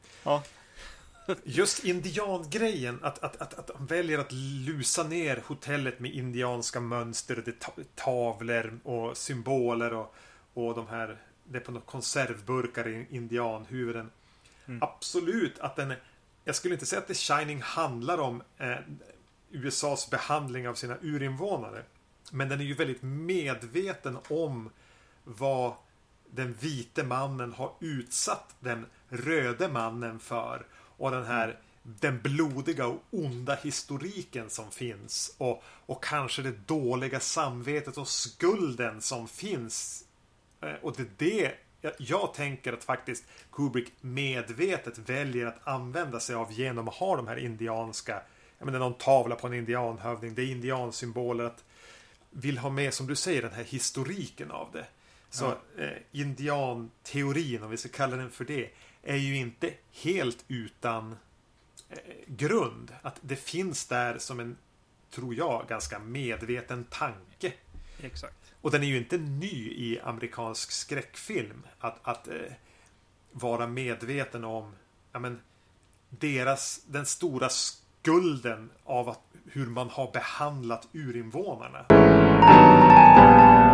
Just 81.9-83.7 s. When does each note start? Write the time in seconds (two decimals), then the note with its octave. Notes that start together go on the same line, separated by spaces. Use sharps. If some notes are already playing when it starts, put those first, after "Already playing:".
Already playing: G#1 G#2 E3 A3 C#4
82.42 A#5
82.48 G2 D#3 F#3 B3 A5
82.81 A#5
82.90 A5
82.97 G#5
83.06 A5
83.15 A#1 A#2 G3 B3 G#5
83.39 A5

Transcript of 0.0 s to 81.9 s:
ja. Just indiangrejen, att, att, att, att de väljer att lusa ner hotellet med indianska mönster, det ta tavlor och symboler och, och de här, det är på något konservburkar i indianhuvuden. Mm. Absolut att den, jag skulle inte säga att The Shining handlar om eh, USAs behandling av sina urinvånare. Men den är ju väldigt medveten om vad den vite mannen har utsatt den röde mannen för. Och den här den blodiga och onda historiken som finns. Och, och kanske det dåliga samvetet och skulden som finns. Eh, och det är det jag, jag tänker att faktiskt Kubrick medvetet väljer att använda sig av genom att ha de här indianska jag menar någon tavla på en indianhövding. Det är indiansymboler. Att vill ha med, som du säger, den här historiken av det. Så ja. eh, indianteorin, om vi ska kalla den för det, är ju inte helt utan eh, grund. Att det finns där som en, tror jag, ganska medveten tanke. Exakt. Och den är ju inte ny i amerikansk skräckfilm. Att, att eh, vara medveten om ja, men, deras, den stora skulden av att, hur man har behandlat urinvånarna.